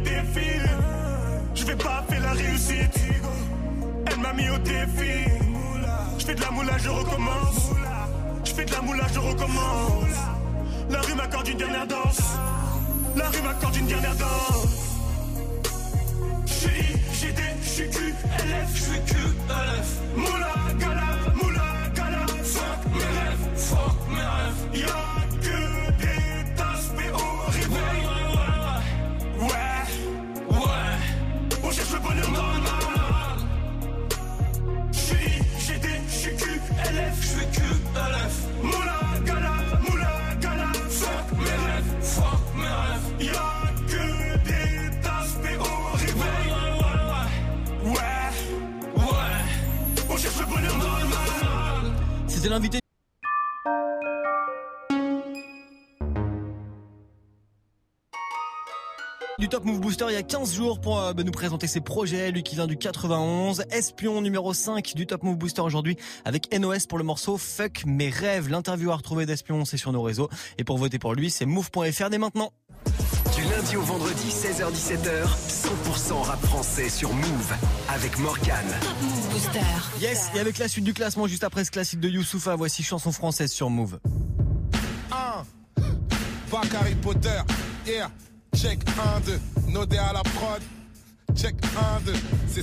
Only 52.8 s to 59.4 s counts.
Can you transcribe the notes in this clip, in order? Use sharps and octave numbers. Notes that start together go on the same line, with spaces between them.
C6 D6 A6 D#7
D4 D5 F5 A#5 F6 G6
D5 F6 D#7
G5 D6 F6 A#6 C#7
C5
C#4
D#7
D2
G#2
A#5 C#6
A#5 C#6 D#6
C#5 E5 D#6
F6 F#6
B4 C5 G5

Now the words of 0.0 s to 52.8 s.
défilent. Je vais pas faire la réussite, elle m'a mis au défi. Je fais de la moulage, je recommence. Je fais de la moulage, je recommence. La rue m'accorde une dernière danse. La rue m'accorde une dernière danse. L'invité